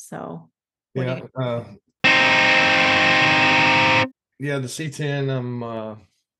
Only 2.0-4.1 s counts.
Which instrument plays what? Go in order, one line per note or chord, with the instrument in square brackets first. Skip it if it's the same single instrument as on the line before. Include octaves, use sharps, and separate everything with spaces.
[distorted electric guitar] C4 D#4